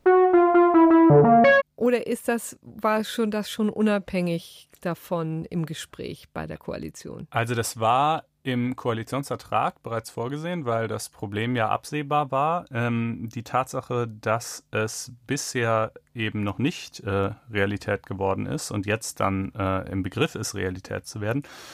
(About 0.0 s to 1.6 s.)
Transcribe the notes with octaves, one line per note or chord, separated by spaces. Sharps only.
F#4
F4
F4
E4
E4
D3
A#3
C#5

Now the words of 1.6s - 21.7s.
Oder ist das, war schon das schon unabhängig davon im Gespräch bei der Koalition? Also das war im Koalitionsvertrag bereits vorgesehen, weil das Problem ja absehbar war. Ähm, die Tatsache, dass es bisher eben noch nicht äh, Realität geworden ist und jetzt dann äh, im Begriff ist, Realität zu werden,